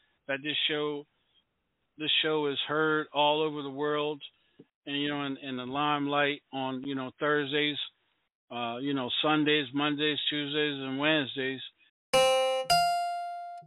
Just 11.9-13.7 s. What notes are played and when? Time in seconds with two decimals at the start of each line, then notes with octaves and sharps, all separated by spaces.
12.14 C4
12.70 F5